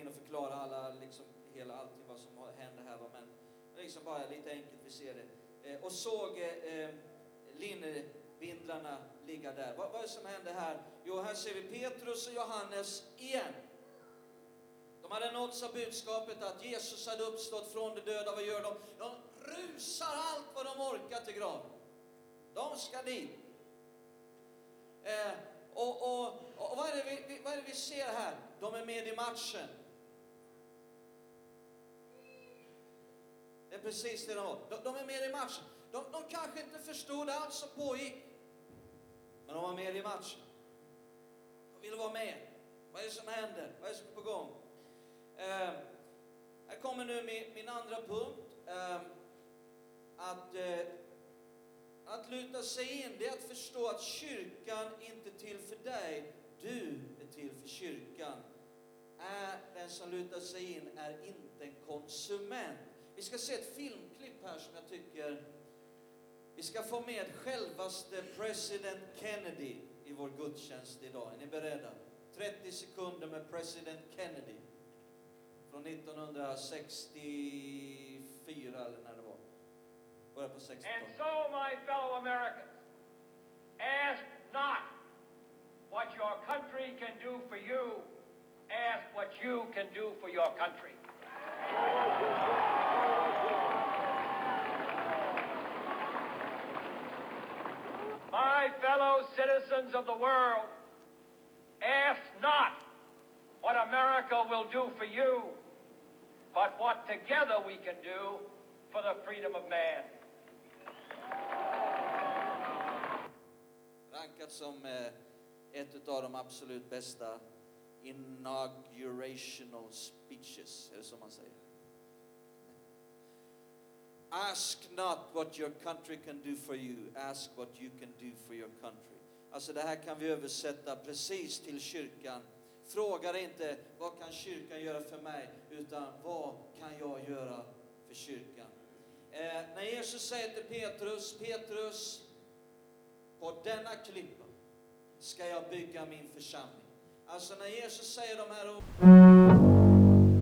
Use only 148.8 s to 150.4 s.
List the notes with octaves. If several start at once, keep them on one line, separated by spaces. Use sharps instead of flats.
F#3
G1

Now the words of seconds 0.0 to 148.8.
in och förklara alla, liksom, hela allting vad som hände här, men liksom bara lite enkelt, vi ser det. Eh, och såg eh, eh Vindlarna ligga där. Vad, vad är det som hände här? Jo, här ser vi Petrus och Johannes igen. De hade nåtts av budskapet att Jesus hade uppstått från de döda. Vad gör de? De rusar allt vad de orkar till graven. De ska dit. Eh, och, och, och vad, är det vi, vad är det vi ser här? De är med i matchen. Det är precis det de var. De, de är med i matchen. De, de kanske inte förstod allt som pågick. Men de var med i matchen. De ville vara med. Vad är det som händer? Vad är det som är på gång? Eh, här kommer nu min, min andra punkt. Eh, att, eh, att luta sig in, det är att förstå att kyrkan inte är till för dig. Du är till för kyrkan. Är den som lutar sig in är inte en konsument. Vi ska se ett filmklipp här som jag tycker vi ska få med självaste president Kennedy i vår gudstjänst idag. Är ni beredda? 30 sekunder med president Kennedy från 1964 eller när det var. Början på 60-talet. And so, my fellow Americans, ask not what your country can do for you, ask what you can do for your country. My fellow citizens of the world, ask not what America will do for you, but what together we can do for the freedom of man. rankat som eh, ett av de absolut bästa inaugurational speeches, är det så man säger? Ask not what your country can do for you, ask what you can do for your country. Alltså det här kan vi översätta precis till kyrkan. Fråga inte vad kan kyrkan göra för mig, utan vad kan jag göra för kyrkan? Eh, när Jesus säger till Petrus, Petrus, på denna klippa ska jag bygga min församling. Alltså när Jesus säger de här